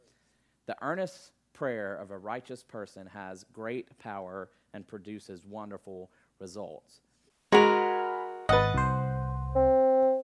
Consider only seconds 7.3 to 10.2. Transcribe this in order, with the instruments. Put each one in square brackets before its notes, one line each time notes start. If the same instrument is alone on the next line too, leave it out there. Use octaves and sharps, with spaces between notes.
[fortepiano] G#3 [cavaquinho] F#4 A#4 [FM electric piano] G#5 B5 F6
[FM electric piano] G#1 A6 [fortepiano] B4 D#5 [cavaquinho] F#5
[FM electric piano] C2 C5
[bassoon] C4